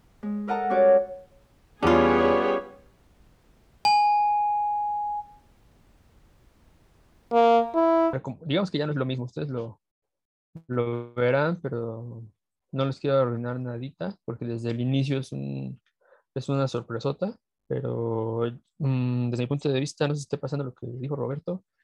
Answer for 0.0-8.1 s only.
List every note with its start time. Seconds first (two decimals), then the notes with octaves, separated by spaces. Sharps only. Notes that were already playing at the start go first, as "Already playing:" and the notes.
0.23 G#3
0.47 A4 A#4 D#5 F#5 A5 A#5
0.70 G3 C#4 F#4 C#5 D5
1.83 E2 G3 B3 C#4 D4 F4 G#4 C#5
3.85 G#5
7.32 A#3
7.74 E4